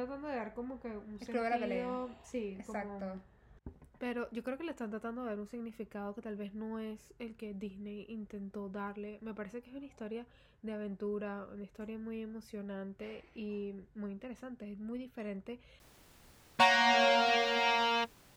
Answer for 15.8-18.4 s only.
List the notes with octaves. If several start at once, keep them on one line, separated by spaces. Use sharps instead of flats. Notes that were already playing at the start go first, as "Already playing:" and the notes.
A#3 C#5 F#5 A#5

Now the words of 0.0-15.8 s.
tratando de dar como que un El club de la pelea. sentido. Sí, como- Exacto. Pero yo creo que le están tratando de dar un significado que tal vez no es el que Disney intentó darle. Me parece que es una historia de aventura, una historia muy emocionante y muy interesante. Es muy diferente